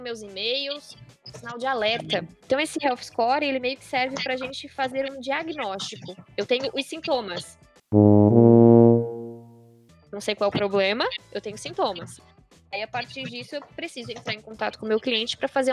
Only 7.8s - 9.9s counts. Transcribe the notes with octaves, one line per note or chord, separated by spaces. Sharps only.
G#2
A#2